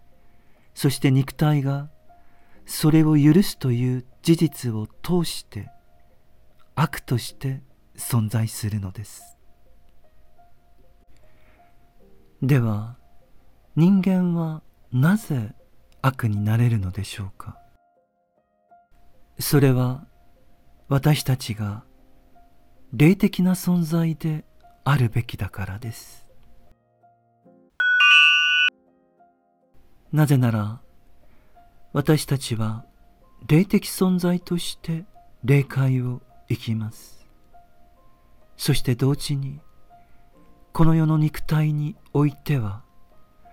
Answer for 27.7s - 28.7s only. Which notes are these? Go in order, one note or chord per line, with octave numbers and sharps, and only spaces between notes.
F#6
D6 D#7 F7
E7 F#7